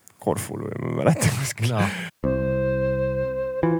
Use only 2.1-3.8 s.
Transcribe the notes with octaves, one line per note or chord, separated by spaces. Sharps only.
C2 C5
E3 F4